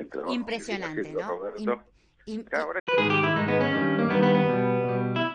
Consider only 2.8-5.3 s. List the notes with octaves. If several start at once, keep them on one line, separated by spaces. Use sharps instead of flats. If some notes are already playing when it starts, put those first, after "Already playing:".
B4
G#2 D#3 G#3 G#4
G4
E4
G#2 D#3 G#3 D#4
B3
C#4
G2 D#3 G3
A#3
G2 D#3 G3 B3
B3
B3
B2 G3
B2 G3
E4